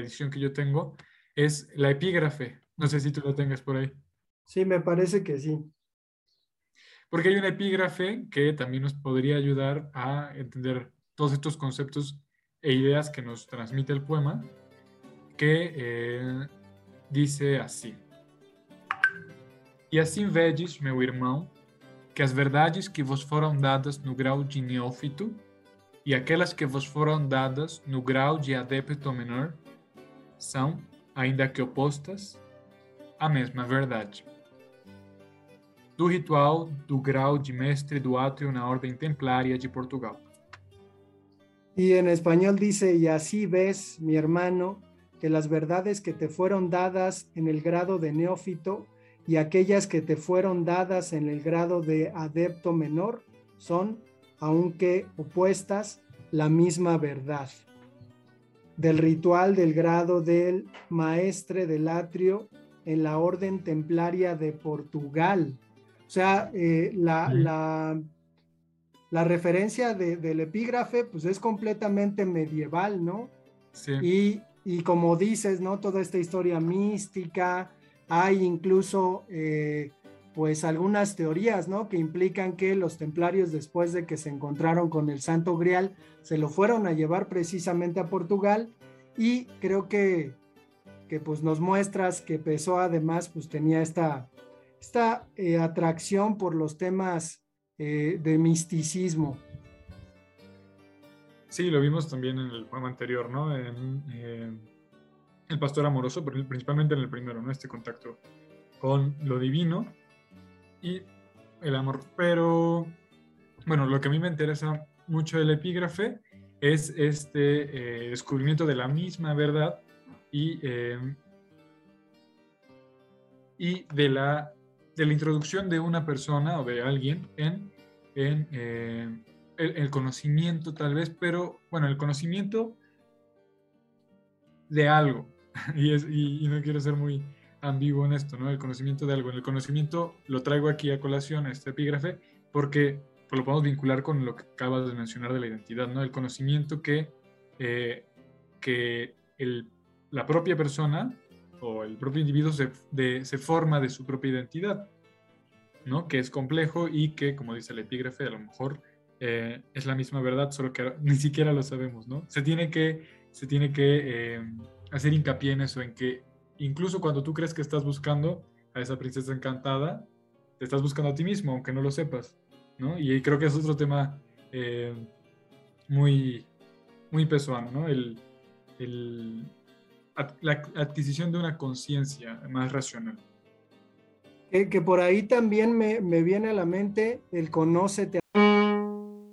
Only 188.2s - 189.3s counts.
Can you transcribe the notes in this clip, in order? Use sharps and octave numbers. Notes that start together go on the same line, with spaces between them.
G#3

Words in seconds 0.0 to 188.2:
edición que yo tengo, es la epígrafe. No sé si tú lo tengas por ahí. Sí, me parece que sí. Porque hay una epígrafe que también nos podría ayudar a entender todos estos conceptos e ideas que nos transmite el poema, que eh, dice así. E assim vedes, meu irmão, que as verdades que vos foram dadas no grau de neófito e aquelas que vos foram dadas no grau de adepto menor são, ainda que opostas, a mesma verdade. Do ritual do grau de mestre do átrio na Ordem Templária de Portugal. Y en español dice, y así ves, mi hermano, que las verdades que te fueron dadas en el grado de neófito y aquellas que te fueron dadas en el grado de adepto menor son aunque opuestas, la misma verdad. Del ritual del grado del maestre del atrio en la orden templaria de Portugal. O sea, eh, la, la, referencia del epígrafe pues es completamente medieval, ¿no? Sí. Y, y, como dices, ¿no? Toda esta historia mística, hay incluso eh, pues algunas teorías, ¿no? Que implican que los templarios después de que se encontraron con el Santo Grial, se lo fueron a llevar precisamente a Portugal y creo que, que pues nos muestras que Pessoa además pues tenía esta, esta eh, atracción por los temas eh, de misticismo. Sí, lo vimos también en el poema anterior, ¿no? En El Pastor Amoroso, principalmente en el primero, ¿no? Este contacto con lo divino y el amor. Pero, bueno, lo que a mí me interesa mucho del epígrafe es este eh, descubrimiento de la misma verdad y eh, y de la, de la introducción de una persona o de alguien en, en eh, el, conocimiento tal vez, pero bueno, el conocimiento de algo. y, es, y, no quiero ser muy ambiguo en esto, ¿no? El conocimiento de algo. En el conocimiento lo traigo aquí a colación, este epígrafe, porque pues, lo podemos vincular con lo que acabas de mencionar de la identidad, ¿no? El conocimiento que, eh, que el, la propia persona o el propio individuo se, se forma de su propia identidad, ¿no? Que es complejo y que, como dice el epígrafe, a lo mejor eh, es la misma verdad, solo que ni siquiera lo sabemos, ¿no? Se tiene que, se tiene que eh, hacer hincapié en eso, en que incluso cuando tú crees que estás buscando a esa princesa encantada, te estás buscando a ti mismo, aunque no lo sepas, ¿no? Y creo que es otro tema eh, muy, muy ¿no? El, la adquisición de una conciencia más racional. Que, por ahí también me, viene a la mente el conócete